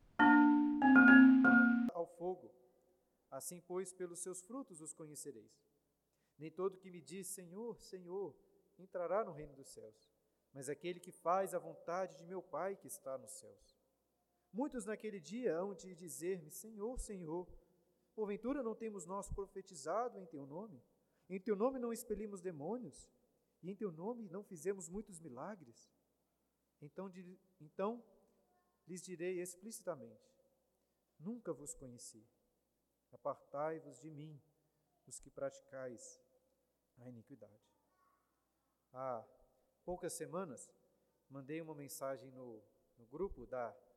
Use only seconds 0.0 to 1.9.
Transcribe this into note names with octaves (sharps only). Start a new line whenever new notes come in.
A#3 D4
C4
A#3
C4
A#3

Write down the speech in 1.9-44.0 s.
ao fogo. Assim, pois, pelos seus frutos os conhecereis. Nem todo que me diz Senhor, Senhor, entrará no reino dos céus, mas aquele que faz a vontade de meu Pai que está nos céus. Muitos naquele dia hão de dizer-me: Senhor, Senhor, porventura não temos nós profetizado em teu nome? Em teu nome não expelimos demônios? E em teu nome não fizemos muitos milagres? Então, de, então lhes direi explicitamente: Nunca vos conheci. Apartai-vos de mim, os que praticais a iniquidade. Ah, poucas semanas, mandei uma mensagem no, no grupo da,